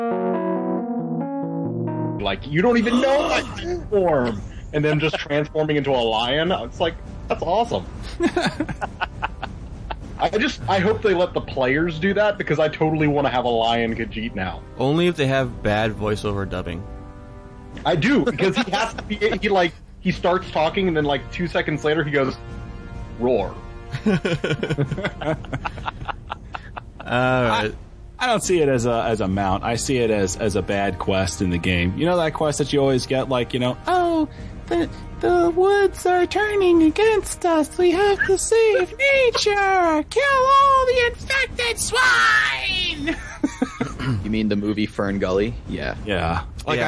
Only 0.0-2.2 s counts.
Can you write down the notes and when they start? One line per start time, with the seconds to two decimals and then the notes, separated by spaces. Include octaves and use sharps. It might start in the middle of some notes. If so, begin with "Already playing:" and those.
Already playing: A#3
0.11 F#3
0.34 E4
0.56 B3
0.78 A#3
0.99 E3
1.21 C#4
1.43 E3
1.65 A#2
1.87 D#4